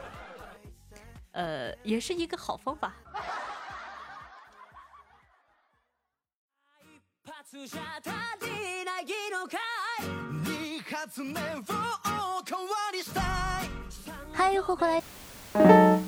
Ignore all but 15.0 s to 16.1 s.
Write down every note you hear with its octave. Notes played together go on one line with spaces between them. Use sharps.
F#3 G#3 D#4 A4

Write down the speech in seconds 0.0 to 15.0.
呃，也是一个好方法。嗨，欢迎回来！